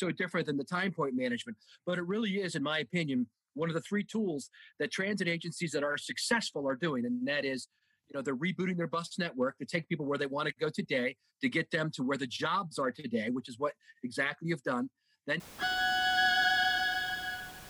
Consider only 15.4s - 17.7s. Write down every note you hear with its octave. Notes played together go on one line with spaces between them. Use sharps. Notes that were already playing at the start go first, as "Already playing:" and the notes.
F#5 G#6